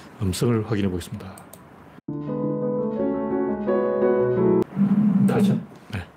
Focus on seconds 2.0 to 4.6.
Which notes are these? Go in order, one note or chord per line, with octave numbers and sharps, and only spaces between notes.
D3
G#3 B3
D3
G#3 B3
A3
C#4 F#4 C#5
A3
C#4 F#4 C#5
G#3
B3 F#4 C#5
G#3
B3 F#4 C#5
B2
F#3 A3 E4 G#4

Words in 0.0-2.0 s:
음성을 확인해 보겠습니다.